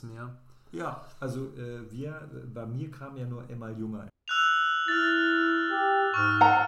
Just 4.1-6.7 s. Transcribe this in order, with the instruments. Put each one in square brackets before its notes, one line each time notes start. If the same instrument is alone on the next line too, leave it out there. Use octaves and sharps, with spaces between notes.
[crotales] E6 F#6 F7
[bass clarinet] E4 [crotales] F6 A6
[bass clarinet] G4
[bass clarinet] G#2 [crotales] C#6 F6
[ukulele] F#5 A#5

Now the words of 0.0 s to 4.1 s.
mehr. Ja, also äh, wir, bei mir kam ja nur Emma Junger